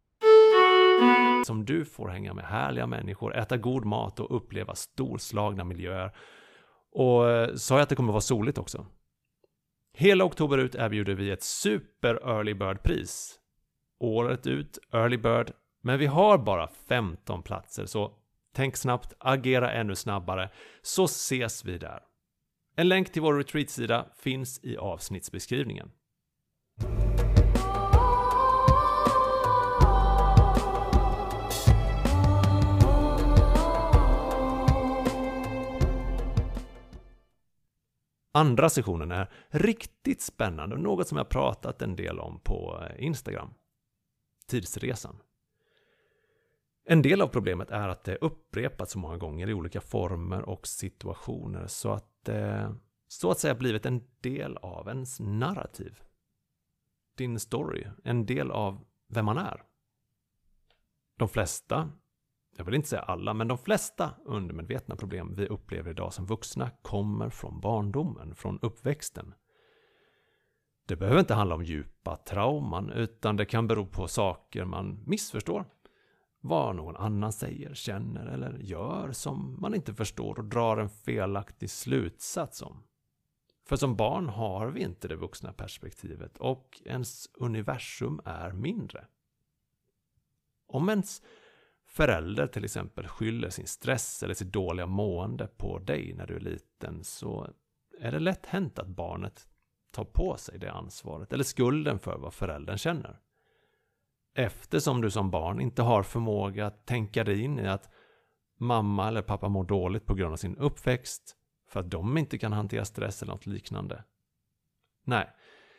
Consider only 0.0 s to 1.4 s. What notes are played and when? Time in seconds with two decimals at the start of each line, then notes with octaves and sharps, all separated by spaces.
0.23 A4
0.53 F#4
0.98 B3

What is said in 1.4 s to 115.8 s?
som du får hänga med härliga människor, äta god mat och uppleva storslagna miljöer. Och eh, sa jag att det kommer vara soligt också? Hela oktober ut erbjuder vi ett super early bird-pris. Året ut, early bird, men vi har bara 15 platser så tänk snabbt, agera ännu snabbare, så ses vi där. En länk till vår retreat-sida finns i avsnittsbeskrivningen. Andra sessionen är riktigt spännande och något som jag pratat en del om på Instagram. Tidsresan. En del av problemet är att det upprepats så många gånger i olika former och situationer så att det så att säga blivit en del av ens narrativ. Din story, en del av vem man är. De flesta jag vill inte säga alla, men de flesta undermedvetna problem vi upplever idag som vuxna kommer från barndomen, från uppväxten. Det behöver inte handla om djupa trauman, utan det kan bero på saker man missförstår. Vad någon annan säger, känner eller gör som man inte förstår och drar en felaktig slutsats om. För som barn har vi inte det vuxna perspektivet och ens universum är mindre. Om ens förälder till exempel skyller sin stress eller sitt dåliga mående på dig när du är liten så är det lätt hänt att barnet tar på sig det ansvaret eller skulden för vad föräldern känner. Eftersom du som barn inte har förmåga att tänka dig in i att mamma eller pappa mår dåligt på grund av sin uppväxt för att de inte kan hantera stress eller något liknande. Nej,